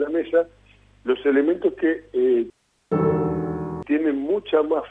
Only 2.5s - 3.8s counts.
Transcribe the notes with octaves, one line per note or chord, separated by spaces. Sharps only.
E1 D#2 D3 A4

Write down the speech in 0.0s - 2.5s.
la mesa, los elementos que eh,